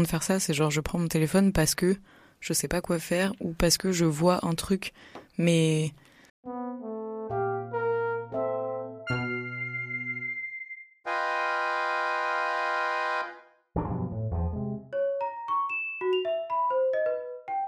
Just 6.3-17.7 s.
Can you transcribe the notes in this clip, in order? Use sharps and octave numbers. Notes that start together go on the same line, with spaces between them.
B3 C4
A3
A#2 G4 F5
A#4
C4 A4 E5
B2 F6 C7
F4 B4 D#5 F5 G5 G#5
A#1 E3 F#3 D4
G2 B2 F3 F#3
A2
E2 F3
C3 G#3
C#5
A#5
C#6
E7
F#4
F7
E5
B5
C5
D#5
B4
G5